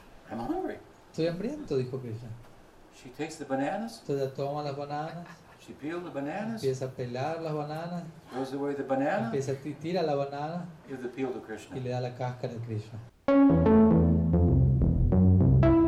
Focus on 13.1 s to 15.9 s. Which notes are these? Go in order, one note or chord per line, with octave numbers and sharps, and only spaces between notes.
C#4
E2
A3
E2
F2
C2
E1
F#2
C2
E4